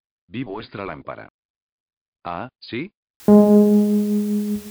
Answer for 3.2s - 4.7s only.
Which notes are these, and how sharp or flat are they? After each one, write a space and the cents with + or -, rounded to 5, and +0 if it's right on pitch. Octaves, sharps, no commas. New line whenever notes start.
G#3 +5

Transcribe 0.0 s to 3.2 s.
Vi vuestra lámpara. Ah, ¿sí?